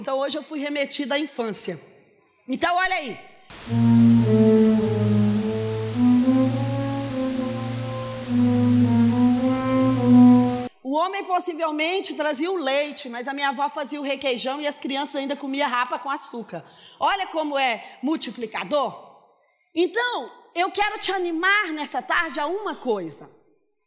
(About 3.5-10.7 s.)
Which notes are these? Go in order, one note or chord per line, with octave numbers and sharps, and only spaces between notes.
A#2 A#3
A3
A2 G#3
A3
A#2 B3
C4
C#4
A#2 C4
C4
A2 B3
A#3
B3
A#2 C4
B3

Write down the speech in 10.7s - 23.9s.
O homem possivelmente trazia o leite, mas a minha avó fazia o requeijão e as crianças ainda comiam rapa com açúcar. Olha como é multiplicador. Então, eu quero te animar nessa tarde a uma coisa.